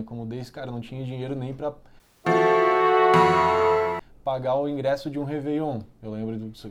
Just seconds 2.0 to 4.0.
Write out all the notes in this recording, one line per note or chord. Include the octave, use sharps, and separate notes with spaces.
F3 F#4 A4 E5
F2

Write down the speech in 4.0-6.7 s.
pagar o ingresso de um Réveillon. Eu lembro, do,